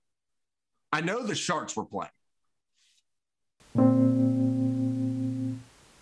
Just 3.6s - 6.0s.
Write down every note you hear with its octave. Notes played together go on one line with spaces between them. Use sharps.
A#2 C4